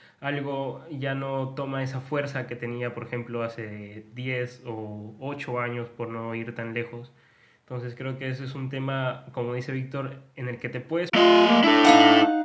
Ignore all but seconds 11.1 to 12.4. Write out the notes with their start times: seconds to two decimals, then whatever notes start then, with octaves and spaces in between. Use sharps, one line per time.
11.15 A3 F4 D#5
11.47 A#3
11.64 D4 E4 A4
11.85 D#4 F5 F#5